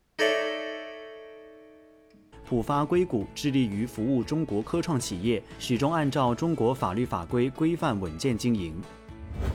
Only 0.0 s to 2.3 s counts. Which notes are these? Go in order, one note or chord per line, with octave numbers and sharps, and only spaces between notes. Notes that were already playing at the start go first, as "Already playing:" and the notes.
D#4 A4 C#5 D5 E5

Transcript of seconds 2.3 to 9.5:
浦发硅谷致力于服务中国科创企业，始终按照中国法律法规规范稳健经营。